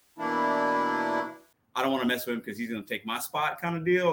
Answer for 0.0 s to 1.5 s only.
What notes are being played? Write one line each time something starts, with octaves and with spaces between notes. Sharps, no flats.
B2 E3 A#3 D4 E4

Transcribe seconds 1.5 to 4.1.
I don't want to mess with him because he's to take my spot, kind of deal.